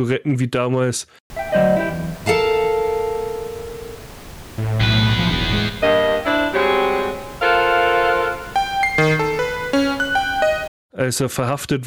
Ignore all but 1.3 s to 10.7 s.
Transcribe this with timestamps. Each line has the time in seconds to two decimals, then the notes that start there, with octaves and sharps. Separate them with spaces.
1.36 E5 G5
1.52 D2 F#3 D#4 C5 D5 D#5
1.77 E4 G4
1.88 E2
2.26 A4 A#4 F5 A5
4.58 A2
4.81 B1 E2 B4
5.18 F3
5.30 E1
5.49 A2 G#3
5.82 G2 A#3 D#5
6.25 D4 E4 C5
6.54 G3 G#3 C4 F#4 G4 C#5
7.42 F4 A4 A#4 C5 F5 F#5
8.56 G5
8.83 C7
8.98 D#3
9.19 A4
9.39 B4
9.73 C#4
10.00 F#6
10.15 G5
10.42 D#5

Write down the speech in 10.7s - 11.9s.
als er verhaftet